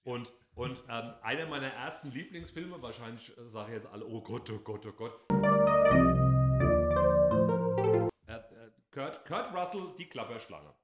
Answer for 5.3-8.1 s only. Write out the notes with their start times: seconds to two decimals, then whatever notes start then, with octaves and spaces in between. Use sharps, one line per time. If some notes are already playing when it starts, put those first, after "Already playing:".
Already playing: D2 D3 G3 A#4
5.43 D5
5.67 D#5
5.85 D5
5.90 C2 C3 F3 D#5
6.60 D#2 D3 F3 D5
6.91 D5
6.96 C5
7.31 A2 F3 C5
7.49 A#4
7.78 G4
7.84 A4
7.94 F4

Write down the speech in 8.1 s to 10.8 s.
äh, äh, Kurt, Kurt Russell, die Klapperschlange.